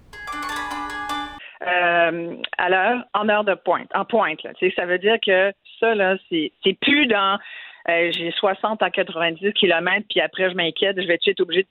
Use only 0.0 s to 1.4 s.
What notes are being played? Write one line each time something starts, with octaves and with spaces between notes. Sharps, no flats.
G#4
D6
D4
C#6
A5
G#4 B5
D4 B5
G#4
D4 D6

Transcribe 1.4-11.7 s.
euh, à l'heure en heure de pointe, en pointe. Là. Ça veut dire que ça, là, c'est plus dans euh, j'ai 60 à 90 km, puis après, je m'inquiète, je vais être obligé de